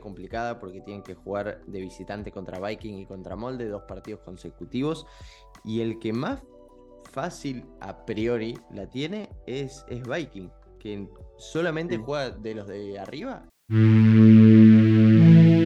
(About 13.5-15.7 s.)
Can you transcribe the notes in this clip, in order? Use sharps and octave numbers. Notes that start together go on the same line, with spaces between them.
A2
E3